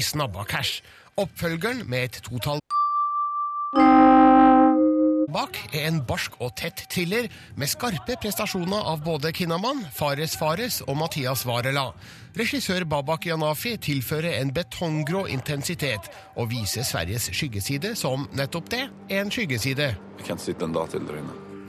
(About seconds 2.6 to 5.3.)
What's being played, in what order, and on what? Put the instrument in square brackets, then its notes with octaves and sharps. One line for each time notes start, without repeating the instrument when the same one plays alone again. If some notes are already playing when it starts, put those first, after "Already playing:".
[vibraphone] D6
[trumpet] C4 [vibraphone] D#4 C5